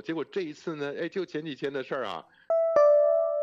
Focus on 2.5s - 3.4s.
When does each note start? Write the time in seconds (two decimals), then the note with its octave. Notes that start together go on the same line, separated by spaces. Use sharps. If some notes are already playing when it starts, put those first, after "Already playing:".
Already playing: E5
2.76 D5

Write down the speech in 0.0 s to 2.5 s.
结果这一次呢，哎，就前几天的事儿啊，